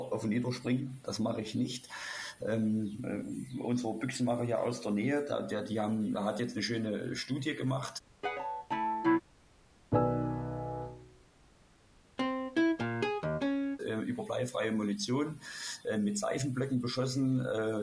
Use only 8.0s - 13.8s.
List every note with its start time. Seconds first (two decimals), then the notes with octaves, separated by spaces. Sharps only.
8.23 G#4 B4 F#5
8.37 C#5 A5
8.70 A3 E4 A5
9.04 B2 F#3 E4
9.92 B1 D#3 B4 D5 G#5 E6
12.19 C4
12.57 E4
12.80 A#2
13.02 G#4
13.23 D#2
13.42 C#4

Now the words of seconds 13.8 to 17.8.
äh, über bleifreie Munition, äh, mit Seifenblöcken beschossen, äh,